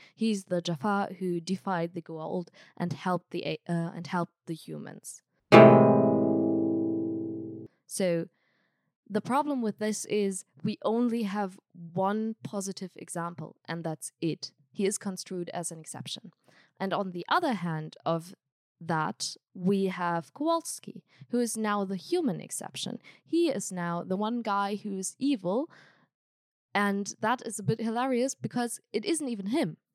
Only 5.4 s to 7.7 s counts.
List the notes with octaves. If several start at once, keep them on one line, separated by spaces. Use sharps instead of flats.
A2 C3 E3 G#3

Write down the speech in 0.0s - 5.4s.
He's the Jaffa who defied the Goa'uld and helped the uh, and helped the humans.